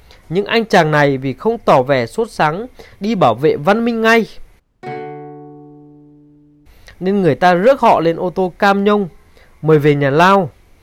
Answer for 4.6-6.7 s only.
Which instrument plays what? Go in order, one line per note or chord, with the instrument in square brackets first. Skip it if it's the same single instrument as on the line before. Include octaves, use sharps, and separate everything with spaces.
[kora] D3 F#4